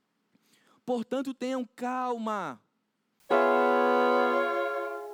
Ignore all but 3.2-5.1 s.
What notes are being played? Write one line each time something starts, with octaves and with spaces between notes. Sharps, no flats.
B3 F4 G#4 C#5 E5 C#6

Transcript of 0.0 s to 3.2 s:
Portanto, tenham calma.